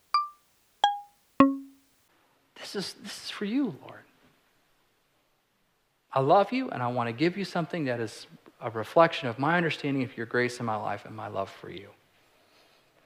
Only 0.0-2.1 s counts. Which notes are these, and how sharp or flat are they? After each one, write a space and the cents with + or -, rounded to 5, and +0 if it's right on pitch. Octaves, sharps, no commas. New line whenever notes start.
D6 +10
G#5 -30
C#4 -25